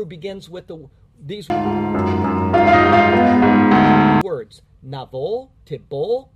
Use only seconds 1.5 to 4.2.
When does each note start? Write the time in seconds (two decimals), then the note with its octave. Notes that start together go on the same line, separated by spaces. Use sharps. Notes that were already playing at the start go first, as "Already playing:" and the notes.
Already playing: D2 G#2 F4 F5
1.65 G#2
1.94 F#2
2.24 F#2
2.53 G#2 F4 F5
2.67 F5
2.73 D#4 D#5
2.83 G#2
2.92 F4 F5
3.13 B3
3.42 G#2
3.71 D2